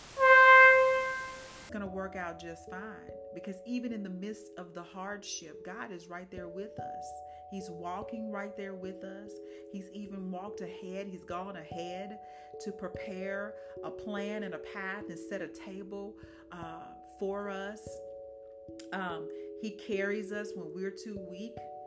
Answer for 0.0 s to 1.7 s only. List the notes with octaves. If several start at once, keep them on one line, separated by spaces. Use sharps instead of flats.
C5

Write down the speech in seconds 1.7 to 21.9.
going to work out just fine. Because even in the midst of the hardship, God is right there with us. He's walking right there with us. He's even walked ahead. He's gone ahead to prepare a plan and a path and set a table uh, for us um, he carries us when we're too weak.